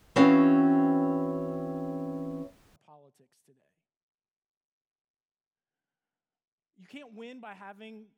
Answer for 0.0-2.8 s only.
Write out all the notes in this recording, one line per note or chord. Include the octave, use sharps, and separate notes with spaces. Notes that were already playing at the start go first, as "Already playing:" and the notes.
E3 C4 C#4 F#4 D#5 F5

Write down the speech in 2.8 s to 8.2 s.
politics today. You can't win by having